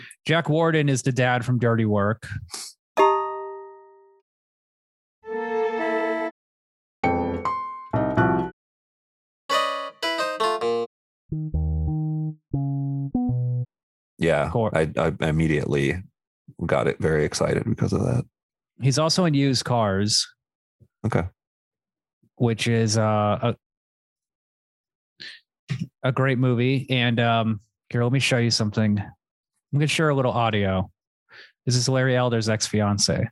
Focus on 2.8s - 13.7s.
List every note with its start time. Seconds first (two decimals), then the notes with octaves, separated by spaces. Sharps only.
2.97 G4 D#5 A5 A#5 D#6
5.29 A#3 A4
5.79 E4
7.03 E1 F2 G5 C#7
7.45 C6
7.93 C2 D#4
8.17 C2 F3 F#4 F#6
9.50 C#4 B4 D5 D#5
10.03 E4 B4
10.18 D#4 C5
10.40 A3 F4
10.61 A#2
11.32 D#3
11.54 D#2
11.87 D#3
12.53 C#3
13.15 B3
13.29 B2